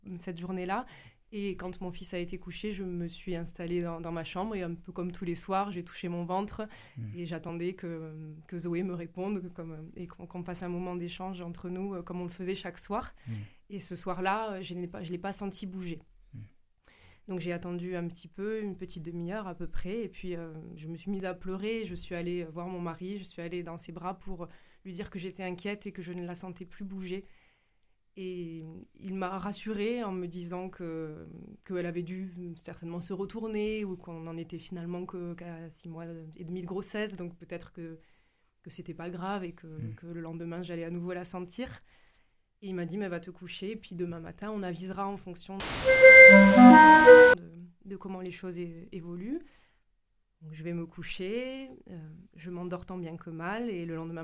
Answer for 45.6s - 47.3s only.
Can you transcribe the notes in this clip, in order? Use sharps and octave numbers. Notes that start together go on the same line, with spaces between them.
C5
C5
G3
B3
D#4
B4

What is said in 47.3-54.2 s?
de, de comment les choses évoluent. Donc, je vais me coucher, euh, je m'endors tant bien que mal, et le lendemain